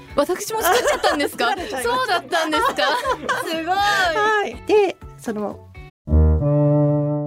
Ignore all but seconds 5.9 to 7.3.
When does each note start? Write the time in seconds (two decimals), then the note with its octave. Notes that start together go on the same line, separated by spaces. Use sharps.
6.09 D#2
6.43 D3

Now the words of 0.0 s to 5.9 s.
私も作っちゃったんですか？そうだったんですか？すごい。はい、でその